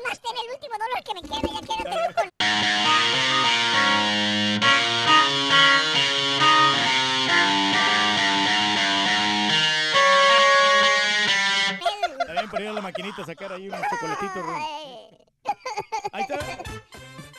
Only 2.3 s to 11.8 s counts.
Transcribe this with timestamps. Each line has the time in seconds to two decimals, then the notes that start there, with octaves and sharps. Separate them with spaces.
2.41 G#2
2.63 G#2
2.85 A#2 D#4
3.14 C3
3.30 D#4
3.44 A#2
3.74 G#2 C#4
4.62 A#2 C#4
5.07 C#3 D#4
5.51 D#3 C#4
5.96 C#3
6.40 C#3 D#4
6.73 A#2
6.84 C3
7.29 G2 F4
7.73 G#2 G4
7.80 G2
7.88 G#2
8.17 G2
8.46 G#2
8.76 G2
9.06 G#2
9.50 D#3
9.95 G3 C#5
10.30 A#3
10.39 G#3
10.83 G#3
11.28 G3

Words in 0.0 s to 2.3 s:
más, ten el último dólar que me queda, ya quédate con